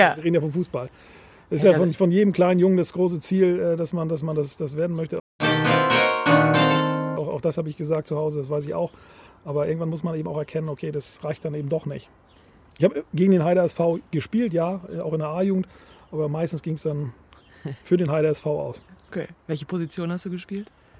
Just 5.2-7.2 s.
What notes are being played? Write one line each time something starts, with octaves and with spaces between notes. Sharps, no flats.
B2 D#3 G4 A4
B3 C4 E4 F4
F#4 A#4 C5 C#5 D#5
A#2 D#3 B3 D4 F#4
C4 A4 F5
A4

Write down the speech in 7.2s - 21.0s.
Auch, auch das habe ich gesagt zu Hause, das weiß ich auch. Aber irgendwann muss man eben auch erkennen, okay, das reicht dann eben doch nicht. Ich habe gegen den Heider SV gespielt, ja, äh, auch in der A-Jugend, aber meistens ging es dann für den Heider SV aus. Okay. Welche Position hast du gespielt?